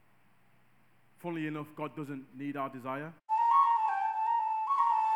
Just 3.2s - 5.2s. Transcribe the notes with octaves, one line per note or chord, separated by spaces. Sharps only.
A5
A#5
C#6
A#5
A5
G5
A5
A5
A#5
A5
C#6
A#5
A5